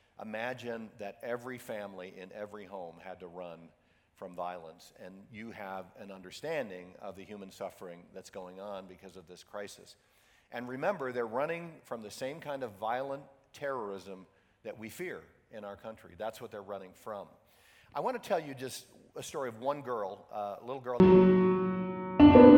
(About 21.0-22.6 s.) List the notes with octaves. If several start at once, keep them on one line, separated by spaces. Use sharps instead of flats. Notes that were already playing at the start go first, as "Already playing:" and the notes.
Already playing: F#3
D4
B3